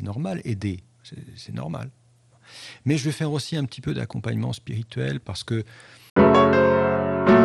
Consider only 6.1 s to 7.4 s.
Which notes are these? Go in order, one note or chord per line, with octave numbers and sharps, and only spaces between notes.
F#2 C#3 F#3 A3 B4
C#5
C5
A#2 F#3 A3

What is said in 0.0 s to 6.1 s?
normal, aider, c'est normal. Mais je vais faire aussi un petit peu d'accompagnement spirituel parce que